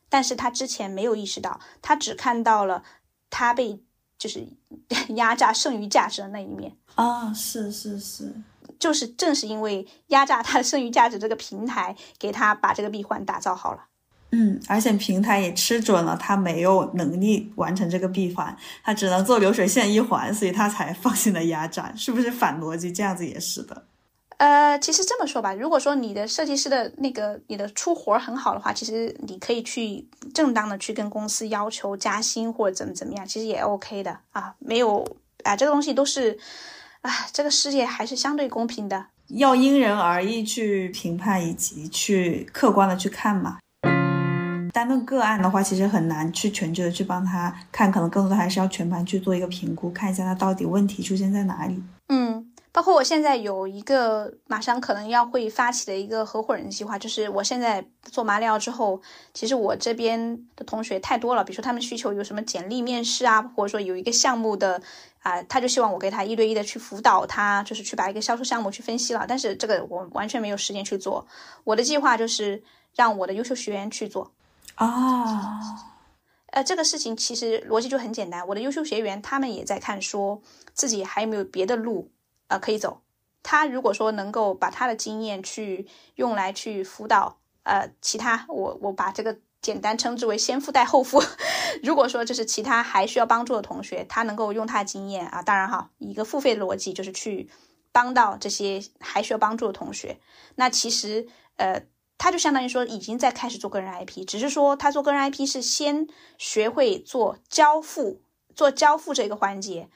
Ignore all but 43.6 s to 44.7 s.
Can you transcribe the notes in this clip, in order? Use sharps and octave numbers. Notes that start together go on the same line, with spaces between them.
C#3 F3 C#4 F4 B6